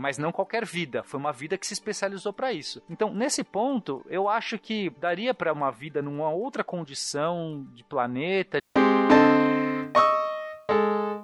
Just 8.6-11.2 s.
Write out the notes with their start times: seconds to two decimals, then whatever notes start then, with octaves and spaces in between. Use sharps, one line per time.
8.76 G#3 C4 G4
9.09 D3 C4 A4 D#5 A5
9.95 D#5 C#6 D#6 E6
10.69 G#3 A4